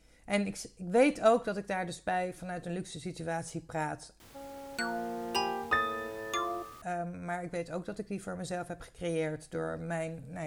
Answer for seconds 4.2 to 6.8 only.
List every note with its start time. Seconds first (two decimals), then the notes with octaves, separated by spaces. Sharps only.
4.35 C#4
4.79 F3 A#3 F#6
5.35 G4 G#5 B5 F7
5.71 A2 D#6 A6
6.34 F4 D6